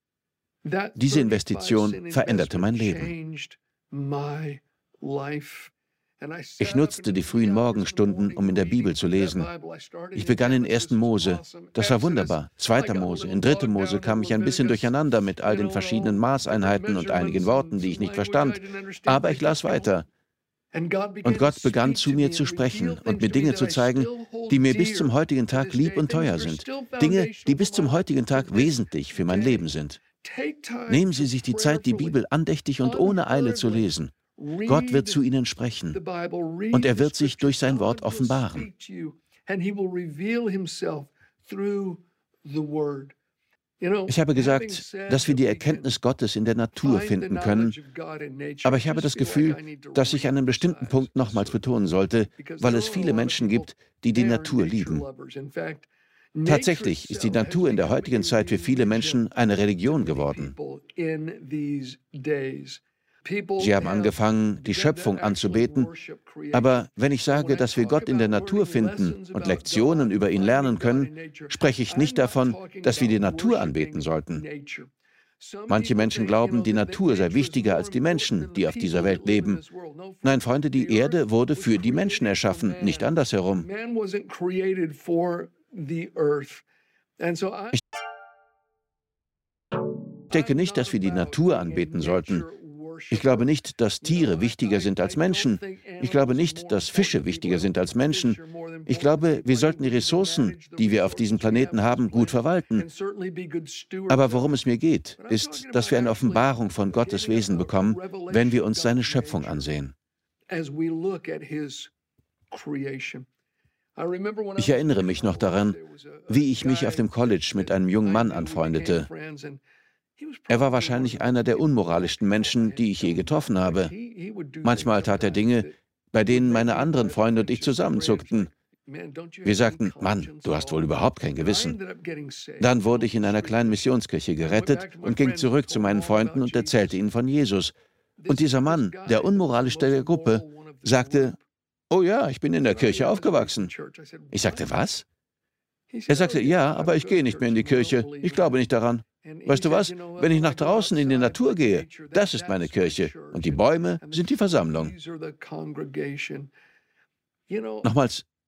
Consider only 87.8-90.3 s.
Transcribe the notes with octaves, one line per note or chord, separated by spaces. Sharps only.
A4 D5 F5 G5 F6
B2 D3 D#3 F#3 A3 C#4